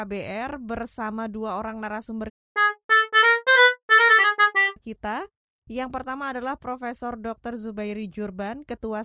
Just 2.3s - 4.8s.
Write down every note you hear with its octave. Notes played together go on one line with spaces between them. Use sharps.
G#4
A4
A4
A#4
C5
B4
A4
A#4
A4
G4
G#4
G#4
G4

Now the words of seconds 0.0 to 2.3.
KBR bersama dua orang narasumber